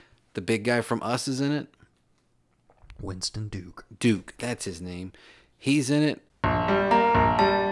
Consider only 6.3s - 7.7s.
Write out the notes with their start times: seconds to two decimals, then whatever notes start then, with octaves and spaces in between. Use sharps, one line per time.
6.44 A#1
6.68 G3
6.91 A#3 A#5
7.15 A#1
7.39 G3 A5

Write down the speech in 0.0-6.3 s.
The big guy from Us is in it. Winston Duke. Duke, that's his name. He's in it.